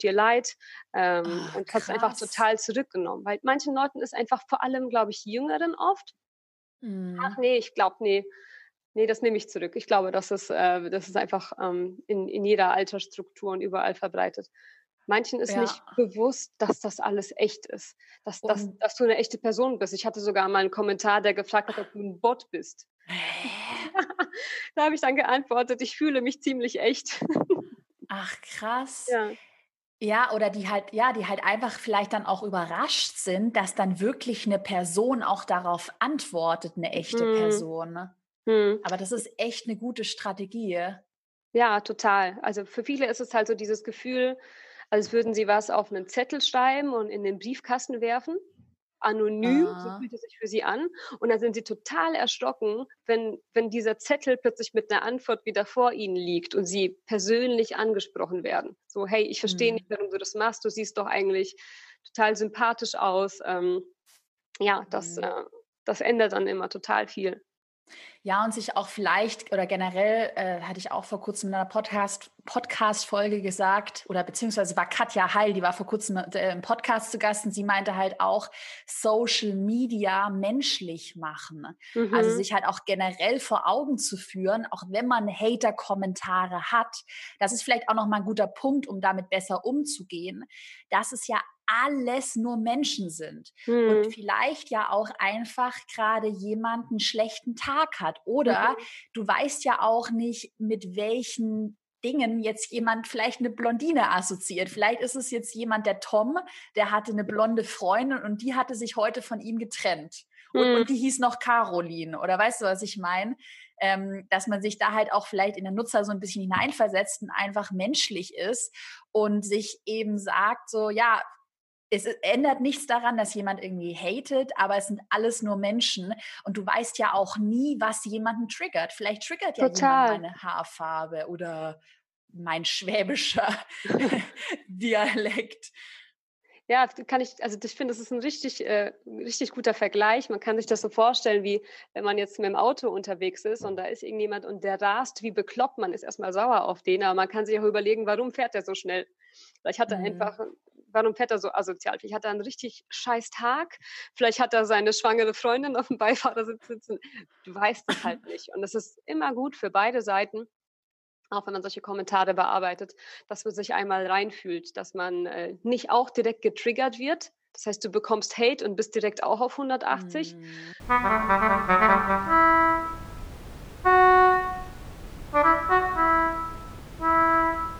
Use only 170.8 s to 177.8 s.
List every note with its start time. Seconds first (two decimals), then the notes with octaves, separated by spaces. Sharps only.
170.90 B3
171.04 G3
171.09 A3
171.29 G3
171.41 A3
171.49 G3
171.69 F#3
171.81 A3
171.88 G3
172.08 G3
172.28 E4
173.85 F#4
175.34 D4
175.44 E4
175.70 F#4
175.97 E4
177.02 E4